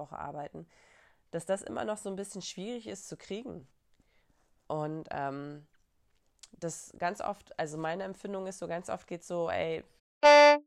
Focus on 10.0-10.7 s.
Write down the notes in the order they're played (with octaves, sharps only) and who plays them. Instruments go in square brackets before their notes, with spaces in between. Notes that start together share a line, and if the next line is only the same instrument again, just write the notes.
[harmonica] D4